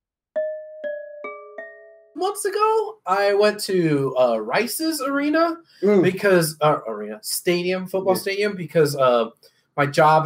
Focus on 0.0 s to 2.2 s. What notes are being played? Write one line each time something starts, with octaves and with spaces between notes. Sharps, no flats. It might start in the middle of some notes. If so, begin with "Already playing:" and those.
D#5
D5
G#4
E5